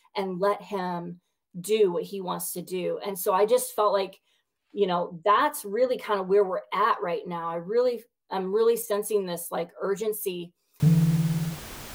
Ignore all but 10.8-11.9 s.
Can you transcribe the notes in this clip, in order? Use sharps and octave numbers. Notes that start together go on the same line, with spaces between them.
D3 E3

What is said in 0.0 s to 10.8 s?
and let him do what he wants to do. And so I just felt like, you know, that's really kind of where we're at right now. I really, I'm really sensing this like urgency